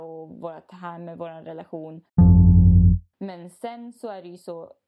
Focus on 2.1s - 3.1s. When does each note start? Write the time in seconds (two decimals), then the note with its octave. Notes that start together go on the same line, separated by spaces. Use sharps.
2.18 G1 F2 F3